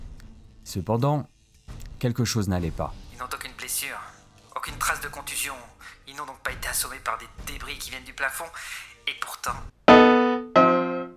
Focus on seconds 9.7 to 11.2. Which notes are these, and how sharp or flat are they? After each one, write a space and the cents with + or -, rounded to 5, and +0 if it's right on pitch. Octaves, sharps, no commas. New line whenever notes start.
B3 +0 A4 +0 D#5 +0
F3 +15 C4 +0 E5 -45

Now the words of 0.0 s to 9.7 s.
Cependant, quelque chose n'allait pas. Ils n'ont aucune blessure, aucune trace de contusion. Ils n'ont donc pas été assommés par des débris qui viennent du plafond. Et pourtant,